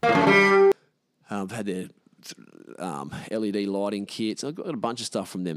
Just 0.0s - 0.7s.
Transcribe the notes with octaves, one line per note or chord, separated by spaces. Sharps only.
A#3
A2
F#2
A3
G3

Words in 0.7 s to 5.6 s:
Um, I've had their um, LED lighting kits. I've got a bunch of stuff from them.